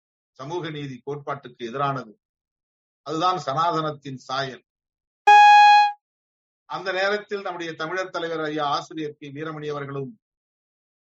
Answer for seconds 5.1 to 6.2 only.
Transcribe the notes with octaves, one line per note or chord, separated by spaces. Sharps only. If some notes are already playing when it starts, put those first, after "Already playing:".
G#5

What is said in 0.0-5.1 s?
சமூக நீதி கோட்பாட்டுக்கு எதிரானது. அதுதான் சனாதனத்தின் சாயல்.